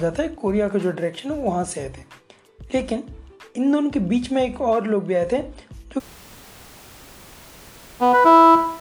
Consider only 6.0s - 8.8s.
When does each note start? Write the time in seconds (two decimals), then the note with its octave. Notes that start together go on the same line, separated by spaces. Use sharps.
8.01 B3
8.13 B4
8.25 E4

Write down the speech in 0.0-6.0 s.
जाता है, कोरिया का जो डायरेक्शन है, वहाँ से आए थे। लेकिन इन दोनों के बीच में एक और लोग भी आए थे, जो